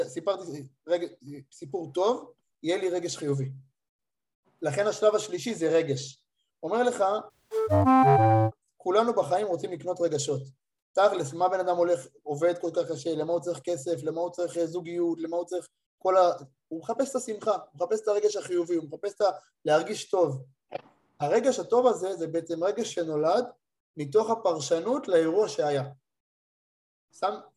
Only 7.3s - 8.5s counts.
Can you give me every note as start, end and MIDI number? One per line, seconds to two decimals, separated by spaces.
7.53 7.66 69
7.70 7.85 43
7.70 7.80 75
7.85 8.00 60
7.85 8.44 79
8.05 8.15 49
8.17 8.48 45